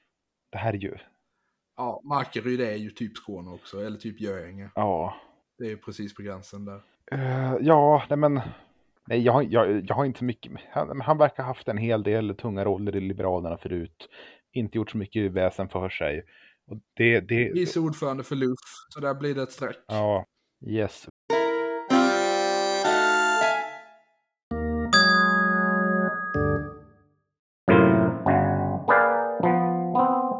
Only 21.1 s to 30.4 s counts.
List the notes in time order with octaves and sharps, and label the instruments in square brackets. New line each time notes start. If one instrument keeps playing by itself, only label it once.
[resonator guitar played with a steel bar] E4 A#4
[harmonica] G3 G5 [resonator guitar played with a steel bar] C4 F4
[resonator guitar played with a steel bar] A3 D#4 F#4 [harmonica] F5 A5
[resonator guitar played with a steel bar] E5 G#5
[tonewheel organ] D#2 A#3
[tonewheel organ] F#3 G#3 [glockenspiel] D#6 G#6
[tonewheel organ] D2 G2 D3
[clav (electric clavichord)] F#2 A2 C3 A#3 E4 F4
G1 C#3 F#4
A#3 G#4 B4 D5 F5 G5
F3 B3
B3 C4